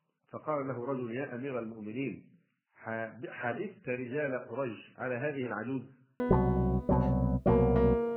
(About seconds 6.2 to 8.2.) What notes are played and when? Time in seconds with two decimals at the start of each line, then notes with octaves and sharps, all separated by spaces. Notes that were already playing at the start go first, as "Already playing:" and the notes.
Already playing: B3
6.31 C2 B2 F#3
6.89 C2 B2 F#3
7.46 C2 B2 F#3 A#3
7.76 A#3